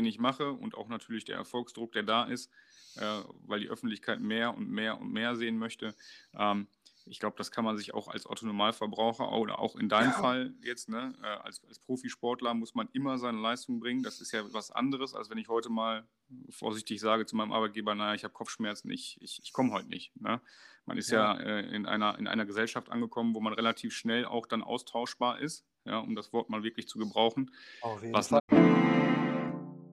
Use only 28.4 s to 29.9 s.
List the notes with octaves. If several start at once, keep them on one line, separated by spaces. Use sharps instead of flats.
D3 F3 A3 B3 C4 D4 E4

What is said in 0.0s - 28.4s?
ich mache und auch natürlich der Erfolgsdruck, der da ist, äh, weil die Öffentlichkeit mehr und mehr und mehr sehen möchte, ähm, ich glaube, das kann man sich auch als Autonomalverbraucher oder auch in deinem ja. Fall jetzt, ne, äh, als, als Profisportler muss man immer seine Leistung bringen. Das ist ja was anderes, als wenn ich heute mal vorsichtig sage zu meinem Arbeitgeber, naja, ich habe Kopfschmerzen, ich, ich, ich komme heute nicht. Ne? Man ist ja, ja äh, in, einer, in einer Gesellschaft angekommen, wo man relativ schnell auch dann austauschbar ist, ja, um das Wort mal wirklich zu gebrauchen. Was Fall.